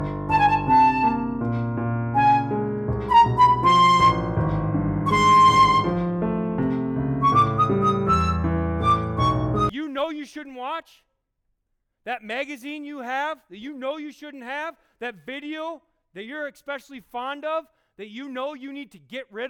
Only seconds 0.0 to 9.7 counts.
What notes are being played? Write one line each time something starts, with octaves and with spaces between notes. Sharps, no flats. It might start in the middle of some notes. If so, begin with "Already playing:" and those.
Already playing: G1
G1 A5
G#5
A5
C3 A5
A#3
A#2
A#2
C#3 G#5
G#3
C2
B5
A#5
B2
B5
F3 C6
A1
G#1
G2
C#6
G#3 C6
A1
F3
A3
C3
C#2
C#6
A2 D6
D#6
G3
D#6
E2 E6
E3
A2 D6
B1 C#6
G#3 D#6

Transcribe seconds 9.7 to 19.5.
you know you shouldn't watch, that magazine you have that you know you shouldn't have, that video that you're especially fond of that you know you need to get rid